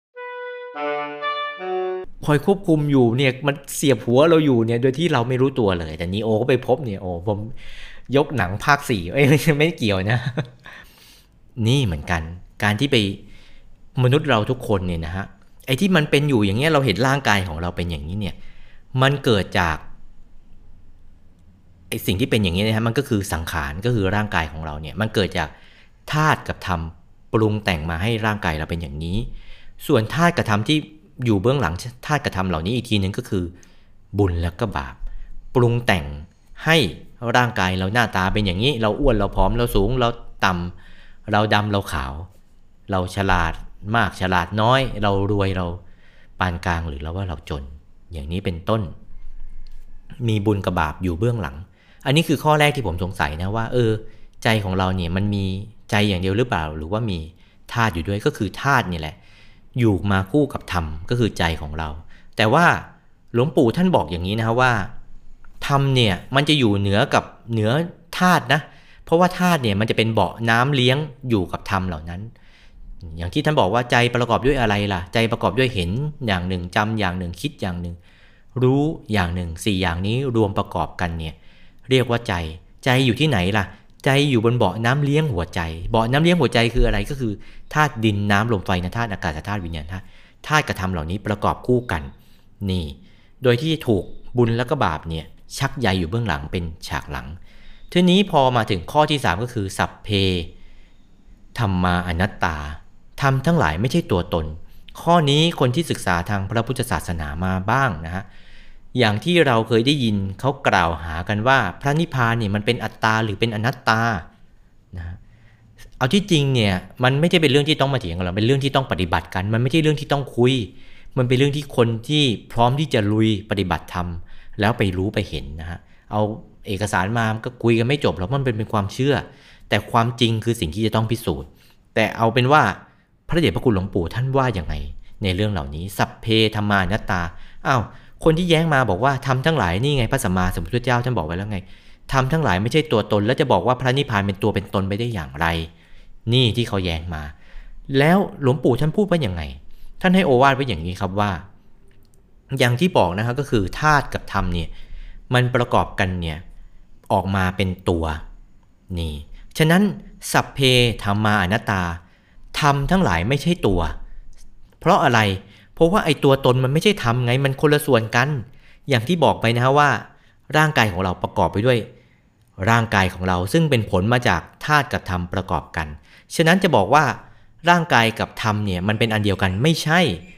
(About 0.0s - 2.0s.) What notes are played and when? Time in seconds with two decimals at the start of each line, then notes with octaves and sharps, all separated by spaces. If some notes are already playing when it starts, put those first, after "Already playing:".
0.15 B4
0.75 D3
1.21 D5
1.59 F#3